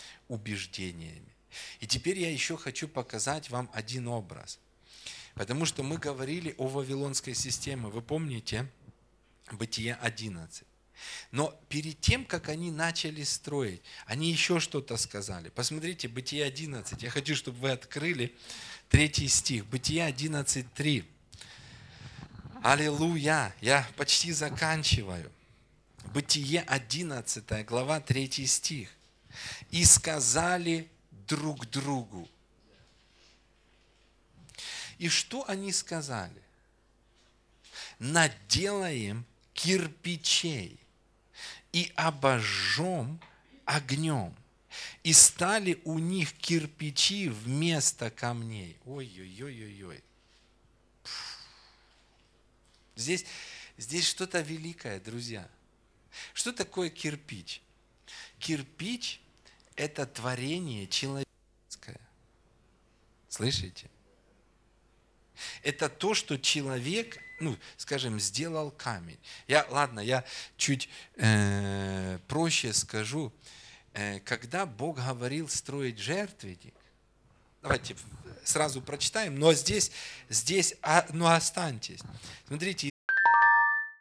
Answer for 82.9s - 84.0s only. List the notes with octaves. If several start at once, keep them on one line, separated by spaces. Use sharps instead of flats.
G6
A6
A#5
D6
A6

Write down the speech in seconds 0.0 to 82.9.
убеждениями. И теперь я еще хочу показать вам один образ. Потому что мы говорили о Вавилонской системе. Вы помните Бытие 11. Но перед тем, как они начали строить, они еще что-то сказали. Посмотрите, Бытие 11. Я хочу, чтобы вы открыли третий стих. Бытие 11.3. Аллилуйя! Я почти заканчиваю. Бытие 11, глава 3 стих. «И сказали друг другу». И что они сказали? «Наделаем кирпичей и обожжем огнем. И стали у них кирпичи вместо камней. Ой-ой-ой-ой-ой. Здесь, здесь что-то великое, друзья. Что такое кирпич? Кирпич– это творение человеческое. Слышите? Это то, что человек ну, скажем, сделал камень. Я, ладно, я чуть э, проще скажу. Э, когда Бог говорил строить жертвенник, давайте сразу прочитаем, но здесь, здесь а, ну останьтесь. Смотрите,